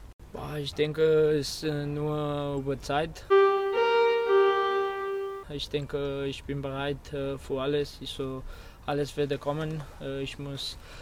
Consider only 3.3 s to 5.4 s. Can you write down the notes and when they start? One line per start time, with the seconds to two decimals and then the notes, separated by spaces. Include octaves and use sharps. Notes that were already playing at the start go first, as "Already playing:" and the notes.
Already playing: G4
3.74 A#4
4.28 G4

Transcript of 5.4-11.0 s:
Ich denke, ich bin bereit äh, für alles. Ich so, alles wird kommen. Äh, ich muss